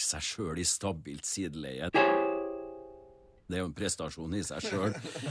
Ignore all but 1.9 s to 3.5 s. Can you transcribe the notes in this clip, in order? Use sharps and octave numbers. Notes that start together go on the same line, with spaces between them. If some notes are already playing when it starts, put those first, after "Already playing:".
E4 G4 G#4 C5 C#5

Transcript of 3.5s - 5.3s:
Det er jo en prestasjon i seg sjøl.